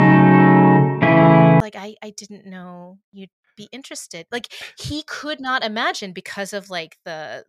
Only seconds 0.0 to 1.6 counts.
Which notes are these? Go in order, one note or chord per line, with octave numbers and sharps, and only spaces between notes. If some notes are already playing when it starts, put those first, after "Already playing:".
Already playing: C#3 F#3 A3 D#4 A4
C#3 E3 A3 E4